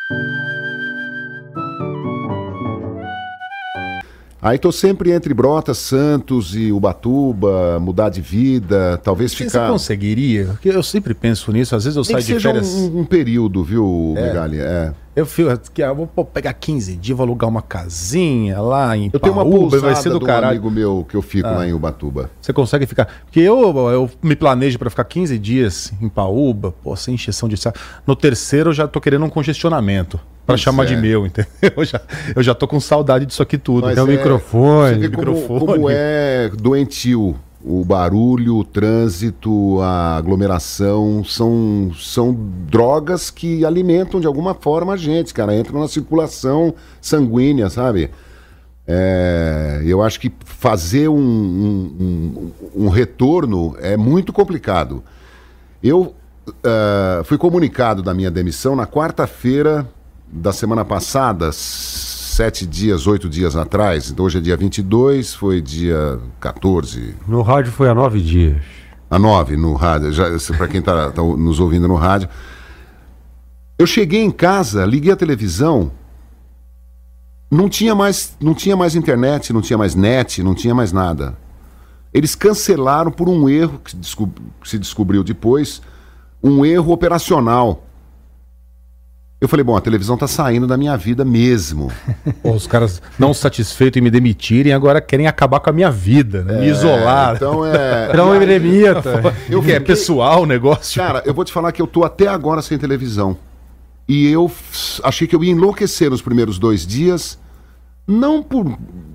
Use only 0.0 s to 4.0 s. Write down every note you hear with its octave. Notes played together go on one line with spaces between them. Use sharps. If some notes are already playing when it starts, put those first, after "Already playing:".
Already playing: G6
B2 D3
C#3 E3 E6
D3 F#3 D6
B5
B2 D3 C#6
A2
G2 B5
F#2
C#6
B2
F#2 A2
F#2 A2
E5
F#5
F#5
G5
F#5
F#2 G5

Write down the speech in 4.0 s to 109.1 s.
Aí tô sempre entre Brotas, Santos e Ubatuba, mudar de vida, talvez Você ficar. conseguiria? Porque eu sempre penso nisso, às vezes eu Nem saio de férias. um, um período, viu, Megali? É. Eu fico, que eu vou pegar 15 dias, vou alugar uma casinha lá em Eu tenho uma pousada vai ser do de um caralho. amigo meu que eu fico Ah. lá em Ubatuba. Você consegue ficar. Porque eu, eu me planejo pra ficar 15 dias em Paúba, pô, sem encheção de saco. No terceiro eu já tô querendo um congestionamento. Pra Pois chamar de é. meu, entendeu? Eu já, eu já tô com saudade disso aqui tudo. Mas Tem o é- microfone. Você vê como, microfone. como é doentio. O barulho, o trânsito, a aglomeração são, são drogas que alimentam de alguma forma a gente, cara. Entram na circulação sanguínea, sabe? É, eu acho que fazer um, um, um- um retorno é muito complicado. Eu ah, fui comunicado da minha demissão na quarta-feira da semana passada, sete dias, oito dias atrás. Então hoje é dia 22, foi dia 14, No rádio foi há nove dias. a 9 no rádio, para quem está nos ouvindo no rádio. Eu cheguei em casa, liguei a televisão, não tinha mais, não tinha mais internet, não tinha mais net, não tinha mais nada. Eles cancelaram por um erro que se descobriu depois, um erro operacional. Eu falei, bom, a televisão está saindo da minha vida mesmo. Os caras não satisfeitos em me demitirem, agora querem acabar com a minha vida, né? me isolar. Então é. Era um eremita. eu que é pessoal o negócio. Cara, eu vou te falar que eu tô até agora sem televisão. E eu achei que eu ia enlouquecer nos primeiros dois dias, não por